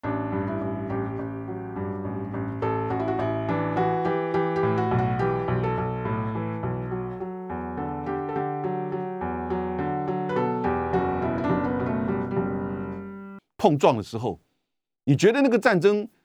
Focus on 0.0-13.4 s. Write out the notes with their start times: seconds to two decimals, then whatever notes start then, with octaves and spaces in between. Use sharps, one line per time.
0.03 A1 D4
0.32 G2
0.48 E4
0.61 A1
0.90 A1 G4
1.19 A1
1.48 F#3
1.76 G2
2.05 A1
2.34 A1
2.62 A1 A4
2.90 A1 F#4
3.00 E4
3.08 F#4
3.19 A1 E4
3.49 E3 D4
3.76 E3 F#4
4.05 E3 G4
4.34 E3 G4
4.56 G4
4.63 A2
4.77 F#4
4.91 B1
4.99 F#4
5.19 E3 G4
5.48 B1
5.63 A4
5.78 B1
6.05 A2
6.35 E3
6.63 B1
6.91 F#3
7.20 F#3
7.49 E2
7.77 D3 A4
8.06 D3 G4
8.29 A4
8.36 D3 G4
8.64 F#3
8.92 F#3
9.21 E2
9.50 F#3
9.79 D3
10.08 F#3
10.29 B4
10.36 B2 A4
10.64 E2 G4
10.93 F#1 F#4
11.22 B2 E4
11.38 E4
11.44 D4
11.50 F#1
11.64 B3
11.80 B2
11.86 A3
12.08 B2 G3
12.31 G3
12.37 F#1